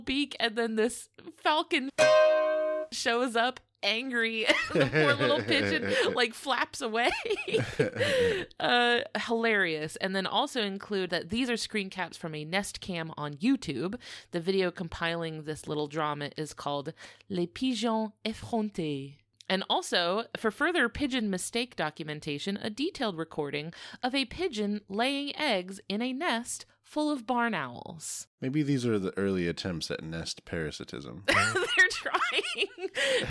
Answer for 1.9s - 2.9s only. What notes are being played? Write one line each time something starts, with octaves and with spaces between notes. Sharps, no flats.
D#4 F#4 B4 C5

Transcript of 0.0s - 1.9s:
beak, and then this falcon